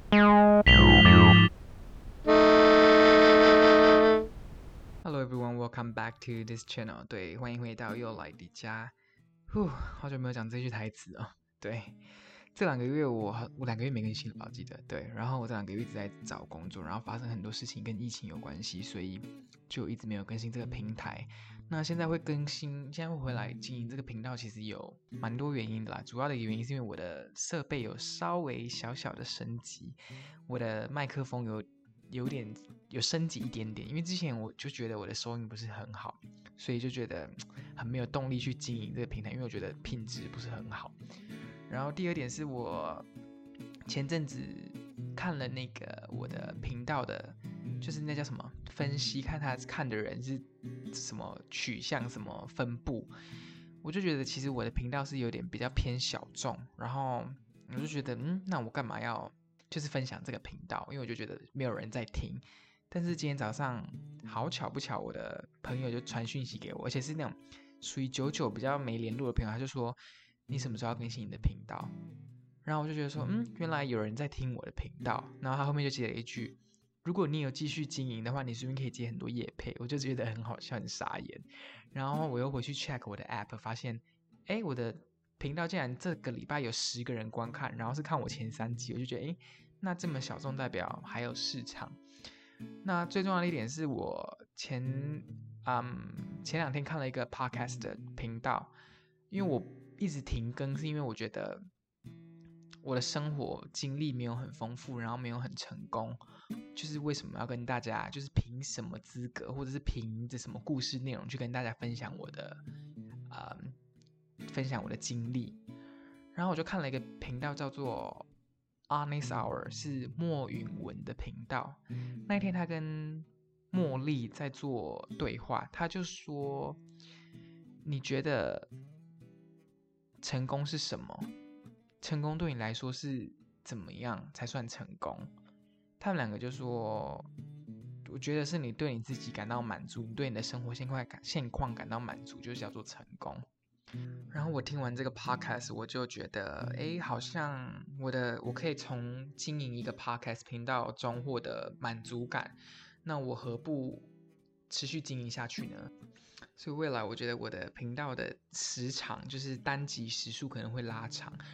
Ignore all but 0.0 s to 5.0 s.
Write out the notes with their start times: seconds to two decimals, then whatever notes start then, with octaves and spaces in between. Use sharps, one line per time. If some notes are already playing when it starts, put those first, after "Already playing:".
0.12 G#3
0.66 B1 G#2 F3 B6 F7 G7
1.05 F2 D6 A6
2.27 A3 D#4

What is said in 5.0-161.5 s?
Hello everyone, welcome back to this channel. 对，欢迎回到又来的家。呼，好久没有讲这句台词哦。对，这两个月我我两个月没更新了吧？我记得对。然后我这两个月一直在找工作，然后发生很多事情跟疫情有关系，所以就一直没有更新这个平台。那现在会更新，现在会回来经营这个频道，其实有蛮多原因的啦。主要的原因是因为我的设备有稍微小小的升级，我的麦克风有。有点有升级一点点，因为之前我就觉得我的收音不是很好，所以就觉得很没有动力去经营这个平台，因为我觉得品质不是很好。然后第二点是我前阵子看了那个我的频道的，就是那叫什么分析，看他看的人是什么取向、什么分布，我就觉得其实我的频道是有点比较偏小众，然后我就觉得嗯，那我干嘛要？就是分享这个频道，因为我就觉得没有人在听。但是今天早上好巧不巧，我的朋友就传讯息给我，而且是那种属于久久比较没联络的朋友，他就说你什么时候要更新你的频道？然后我就觉得说，嗯，原来有人在听我的频道。然后他后面就接了一句，如果你有继续经营的话，你顺便可以接很多夜配。我就觉得很好笑，很傻眼。然后我又回去 check 我的 app，发现，哎，我的。频道竟然这个礼拜有十个人观看，然后是看我前三集，我就觉得，诶，那这么小众，代表还有市场。那最重要的一点是我前，嗯，前两天看了一个 podcast 的频道，因为我一直停更，是因为我觉得我的生活经历没有很丰富，然后没有很成功，就是为什么要跟大家，就是凭什么资格，或者是凭着什么故事内容去跟大家分享我的，嗯。分享我的经历，然后我就看了一个频道，叫做 Honest Hour，是莫允文的频道。那一天他跟茉莉在做对话，他就说：“你觉得成功是什么？成功对你来说是怎么样才算成功？”他们两个就说：“我觉得是你对你自己感到满足，你对你的生活现况感现况感到满足，就叫做成功。” 然后我听完这个 podcast，我就觉得，哎，好像我的我可以从经营一个 podcast 频道中获得满足感，那我何不持续经营下去呢？所以未来我觉得我的频道的时长就是单集时数可能会拉长，